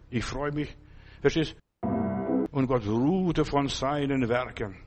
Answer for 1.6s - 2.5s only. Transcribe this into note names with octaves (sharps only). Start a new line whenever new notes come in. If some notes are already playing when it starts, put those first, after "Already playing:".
C2
C4 E4 G#4 B4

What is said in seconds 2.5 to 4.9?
Und Gott ruhte von seinen Werken.